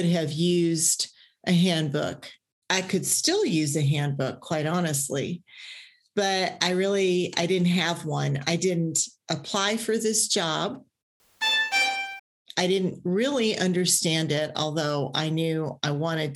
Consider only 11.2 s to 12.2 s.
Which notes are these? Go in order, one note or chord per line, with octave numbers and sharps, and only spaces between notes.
A5
G5